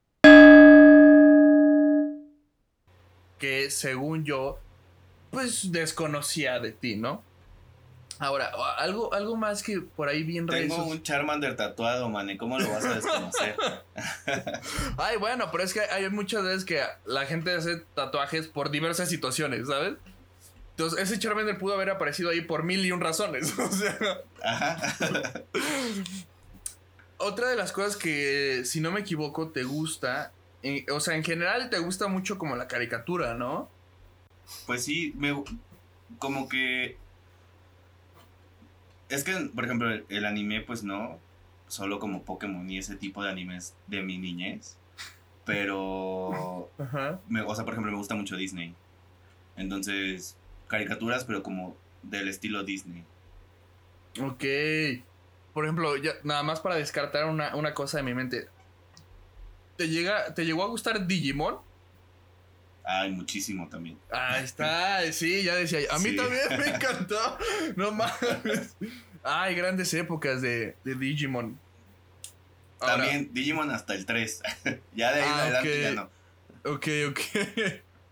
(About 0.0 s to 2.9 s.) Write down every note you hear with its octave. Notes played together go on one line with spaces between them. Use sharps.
D4 D#5 G#6